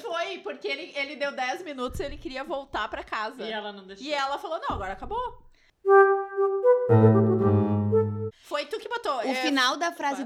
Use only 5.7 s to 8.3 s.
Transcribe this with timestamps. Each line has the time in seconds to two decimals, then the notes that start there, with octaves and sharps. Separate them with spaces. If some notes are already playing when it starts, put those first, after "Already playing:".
5.86 G4
6.37 G4
6.63 B4
6.89 A2 A#4
7.02 A4
7.14 G4
7.28 F#4
7.40 G#2 G4
7.92 A4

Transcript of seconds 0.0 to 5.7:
foi, porque ele, ele deu 10 minutos e ele queria voltar pra casa. E ela não deixou. E ela falou: não, agora acabou.